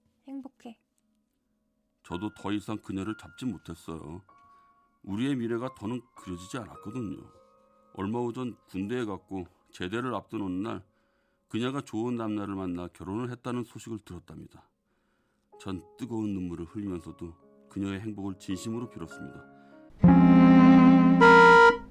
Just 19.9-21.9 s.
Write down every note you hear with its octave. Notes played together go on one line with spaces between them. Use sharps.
F3 G#3 C4 C#4
A#4 B5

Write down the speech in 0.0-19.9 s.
행복해. 저도 더 이상 그녀를 잡지 못했어요. 우리의 미래가 더는 그려지지 않았거든요. 얼마 후 전 군대에 갔고 제대를 앞둔 어느 날 그녀가 좋은 남자를 만나 결혼을 했다는 소식을 들었답니다. 전 뜨거운 눈물을 흘리면서도 그녀의 행복을 진심으로 빌었습니다.